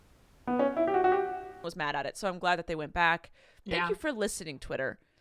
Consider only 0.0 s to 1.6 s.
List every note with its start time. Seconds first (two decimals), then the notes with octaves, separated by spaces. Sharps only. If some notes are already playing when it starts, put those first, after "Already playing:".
0.47 B3
0.59 C#4
0.77 E4
0.87 G4
0.94 F#4
1.04 F#4
1.12 G4